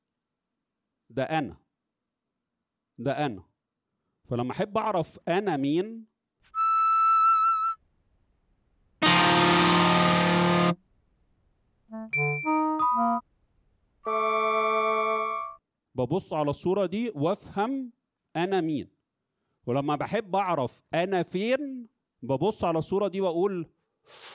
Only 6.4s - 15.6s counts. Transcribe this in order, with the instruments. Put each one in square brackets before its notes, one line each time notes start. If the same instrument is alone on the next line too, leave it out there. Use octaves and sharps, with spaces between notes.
[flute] E6
[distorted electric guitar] F3 D#4
[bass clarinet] A3
[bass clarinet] D3 [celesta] D7
[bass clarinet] D#4
[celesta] B5 D#6
[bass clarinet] A#3
[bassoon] A3 [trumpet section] E5 C#6 D6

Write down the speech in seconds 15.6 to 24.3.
ببص على الصورة دي وأفهم أنا مين. ولما بحب أعرف أنا فين ببص على الصورة دي وأقول